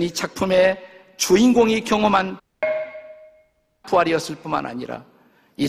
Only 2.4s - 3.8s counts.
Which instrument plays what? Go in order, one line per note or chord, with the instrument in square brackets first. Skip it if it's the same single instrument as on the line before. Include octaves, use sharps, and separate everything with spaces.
[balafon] D#5